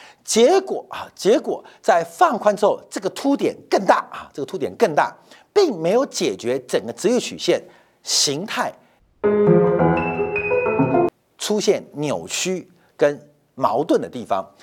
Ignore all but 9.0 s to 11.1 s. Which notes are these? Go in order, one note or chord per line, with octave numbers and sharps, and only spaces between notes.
G#3
F3
C5
E2
E7
G#4
D#7
B4
A3
C3
F4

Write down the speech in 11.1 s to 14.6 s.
出现扭曲跟矛盾的地方。